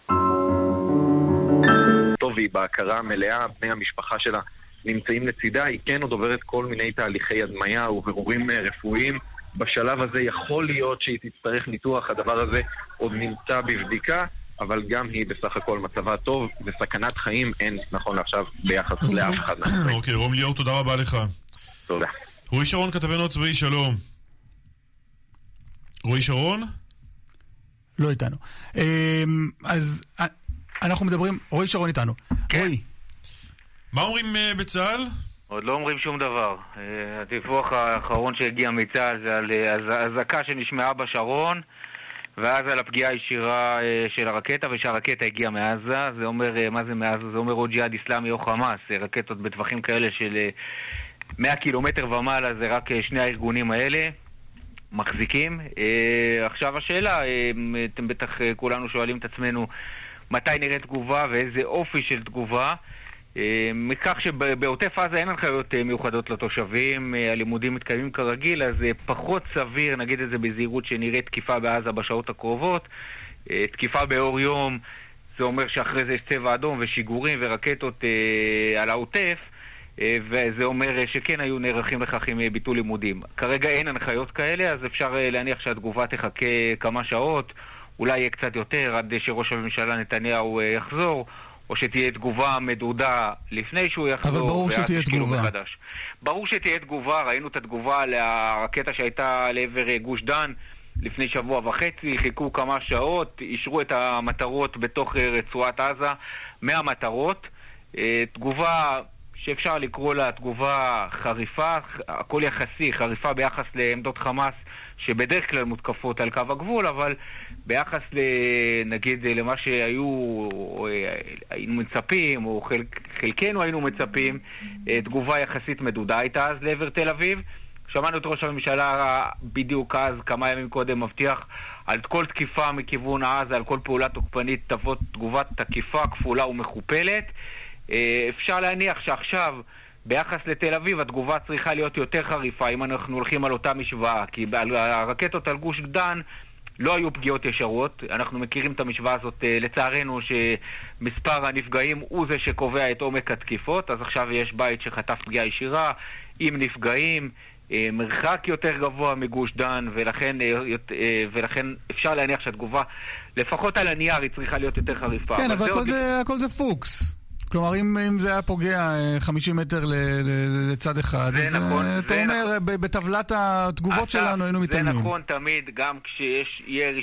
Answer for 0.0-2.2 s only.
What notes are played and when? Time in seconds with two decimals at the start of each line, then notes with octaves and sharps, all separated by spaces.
0.09 F#2 C6 E6
0.30 F#3
0.48 F#2
0.69 F#2
0.89 D3
1.08 D3
1.28 F#2
1.48 D3
1.63 A6
1.67 A3 E6 G6
1.87 A3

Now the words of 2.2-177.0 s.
טוב, והיא בהכרה מלאה, בני המשפחה שלה נמצאים לצידה. היא כן עוד עוברת כל מיני תהליכי הדמיה ובירורים רפואיים. בשלב הזה יכול להיות שהיא תצטרך ניתוח, הדבר הזה עוד נמצא בבדיקה. אבל גם היא בסך הכל מצבה טוב, וסכנת חיים אין נכון לעכשיו ביחס. לאף אחד מהחיים. אוקיי, רום ליאור, תודה רבה לך. תודה. רועי שרון, כתבנו הצבאי, שלום. רועי שרון? לא איתנו. אמ, אז אה, אנחנו מדברים, רועי שרון איתנו. כן. רועי. מה אומרים אה, בצה"ל? עוד לא אומרים שום דבר. אה, הדיווח האחרון שהגיע מצה"ל זה על אזעקה שנשמעה בשרון. ואז על הפגיעה הישירה אה, של הרקטה, ושהרקטה הגיעה מעזה, זה אומר, אה, מה זה מעזה? זה אומר או ג'יהאד איסלאמי או חמאס, אה, רקטות בטווחים כאלה של 100 קילומטר ומעלה, זה רק שני הארגונים האלה. מחזיקים. עכשיו השאלה, אתם בטח כולנו שואלים את עצמנו מתי נראה תגובה ואיזה אופי של תגובה. אה, מכך שבעוטף עזה אין הנחיות אה, מיוחדות לתושבים, אה, הלימודים מתקיימים כרגיל, אז פחות סביר, נגיד את זה בזהירות, שנראה תקיפה בעזה בשעות הקרובות. תקיפה באור יום, זה אומר שאחרי זה יש צבע אדום ושיגורים ורקטות על העוטף. וזה אומר שכן היו נערכים לכך עם ביטול לימודים. כרגע אין הנחיות כאלה, אז אפשר להניח שהתגובה תחכה כמה שעות, אולי יהיה קצת יותר, עד שראש הממשלה נתניהו יחזור, או שתהיה תגובה מדודה לפני שהוא יחזור, אבל ברור שתהיה תגובה. מחדש. ברור שתהיה תגובה, ראינו את התגובה לרקטה שהייתה לעבר גוש דן לפני שבוע וחצי, חיכו כמה שעות, אישרו את המטרות בתוך רצועת עזה, 100 מטרות. אה, תגובה שאפשר לקרוא לה תגובה חריפה, הכל יחסי, חריפה ביחס לעמדות חמאס שבדרך כלל מותקפות על קו הגבול, אבל ביחס. נגיד למה שהיו, היינו מצפים, או חלק, חלקנו היינו מצפים, אה, תגובה יחסית מדודה הייתה אז לעבר תל אביב. שמענו את ראש הממשלה בדיוק אז, כמה ימים קודם, מבטיח על כל תקיפה מכיוון עזה, על כל פעולה תוקפנית, תבוא תגובה תקיפה, כפולה ומכופלת. אה, אפשר להניח שעכשיו, ביחס לתל אביב, התגובה צריכה להיות יותר חריפה אם אנחנו הולכים על אותה משוואה, כי הרקטות על גוש דן לא היו פגיעות ישרות. אנחנו מכירים את המשוואה הזאת, אה, לצערנו, שמספר הנפגעים הוא זה שקובע את עומק התקיפות, אז עכשיו יש בית שחטף פגיעה ישירה, עם נפגעים. אה, מרחק יותר גבוה מגוש דן, ולכן, ולכן אפשר להניח שהתגובה, לפחות על הנייר, היא צריכה להיות יותר חריפה. כן, אבל, אבל הכל, זה, הכל זה פוקס. כלומר, אם, אם זה היה פוגע 50 אה, מטר ל, ל, לצד אחד, אז נכון, אה, אתה אומר, נכון. בטבלת התגובות אתה, שלנו היינו מתעלמים. זה נכון תמיד, גם כשיש ירי